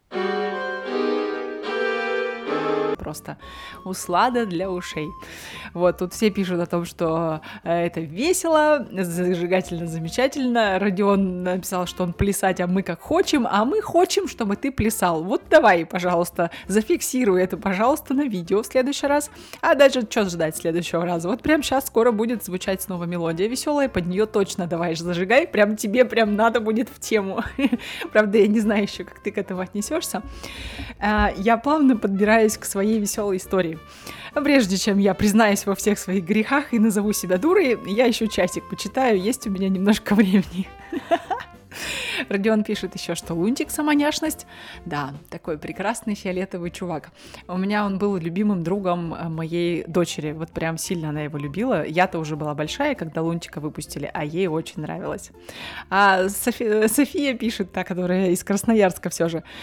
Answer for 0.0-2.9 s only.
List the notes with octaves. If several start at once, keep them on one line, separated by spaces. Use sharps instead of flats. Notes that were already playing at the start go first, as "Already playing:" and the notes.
G3 F#4 G#4
C5
B3 D#4 G4 G#4 A#4
A#3 G4 A4 B4
D#3 C4 D4 G#4 A4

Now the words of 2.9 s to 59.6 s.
просто. Услада для ушей. Вот, тут все пишут о том, что э, это весело, зажигательно, замечательно. Родион написал, что он плясать, а мы как хотим, а мы хотим, чтобы ты плясал. Вот давай, пожалуйста, зафиксируй это, пожалуйста, на видео в следующий раз. А дальше что ждать следующего раза? Вот прям сейчас скоро будет звучать снова мелодия веселая, под нее точно давай зажигай, прям тебе прям надо будет в тему. Правда, я не знаю еще, как ты к этому отнесешься. А, Я плавно подбираюсь к своей веселой истории. Прежде чем я признаюсь во всех своих грехах и назову себя дурой, я еще часик почитаю, есть у меня немножко времени. Родион пишет еще, что Лунтик самоняшность. Да, такой прекрасный фиолетовый чувак. У меня он был любимым другом э, моей дочери. Вот прям сильно она его любила. Я-то уже была большая, когда Лунтика выпустили, а ей очень нравилось. А Софи- София пишет, та, которая из Красноярска все же,